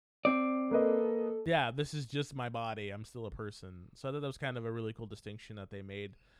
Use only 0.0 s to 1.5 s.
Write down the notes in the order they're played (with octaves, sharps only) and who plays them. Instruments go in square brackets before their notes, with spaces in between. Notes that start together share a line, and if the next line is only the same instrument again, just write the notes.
[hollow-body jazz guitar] C4 D5
[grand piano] A#3 B4 D#5 [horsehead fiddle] A4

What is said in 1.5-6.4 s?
Yeah, this is just my body. I'm still a person. So I thought that was kind of a really cool distinction that they made.